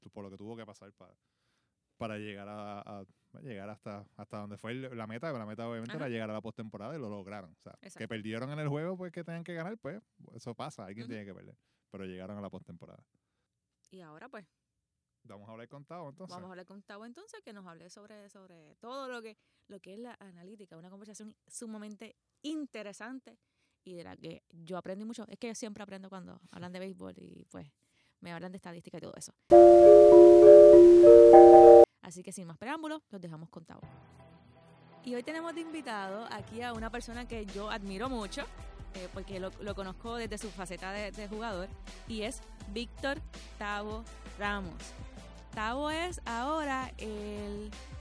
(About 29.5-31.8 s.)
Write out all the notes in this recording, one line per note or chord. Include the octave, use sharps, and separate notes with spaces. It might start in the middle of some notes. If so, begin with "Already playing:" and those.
F4 D5 F5
G#4 D5
F4
G#4 D5
F4
A#4 D5
F4 D#5 G5
D#5 G5
A#4 D5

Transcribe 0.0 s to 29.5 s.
por lo que tuvo que pasar para, para llegar a, a- a llegar hasta, hasta donde fue el- la meta, la meta obviamente Ajá. era llegar a la postemporada y lo lograron, o sea, Exacto. que perdieron en el juego, pues que tenían que ganar, pues eso pasa, alguien Ujú. tiene que perder, pero llegaron a la postemporada. Y ahora, pues, Vamos a hablar con Tavo entonces. Vamos a hablar con Tavo entonces, que nos hable sobre, sobre todo lo que, lo que es la analítica, una conversación sumamente interesante y de la que yo aprendí mucho. Es que yo siempre aprendo cuando hablan de béisbol y pues me hablan de estadística y todo eso.